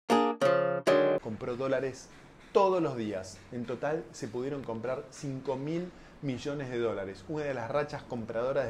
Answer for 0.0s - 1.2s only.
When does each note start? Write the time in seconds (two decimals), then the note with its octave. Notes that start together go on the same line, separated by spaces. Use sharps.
0.10 A#3 D4 G#4
0.41 C#3 F3
0.87 D3 D#3 F#3 G#3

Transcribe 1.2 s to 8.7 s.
compró dólares todos los días. En total se pudieron comprar 5 mil millones de dólares, una de las rachas compradoras